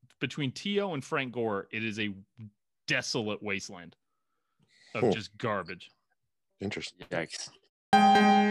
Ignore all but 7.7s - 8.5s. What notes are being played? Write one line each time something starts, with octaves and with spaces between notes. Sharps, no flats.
G#3 G5
G#3 G5